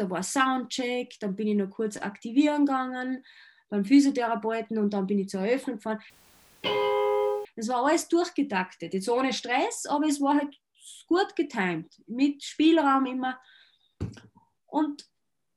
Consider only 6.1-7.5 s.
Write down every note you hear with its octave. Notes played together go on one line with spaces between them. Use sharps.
G#4 C5 B5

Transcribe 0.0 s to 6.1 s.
Da war Soundcheck, dann bin ich noch kurz aktivieren gegangen beim Physiotherapeuten und dann bin ich zur Eröffnung gefahren.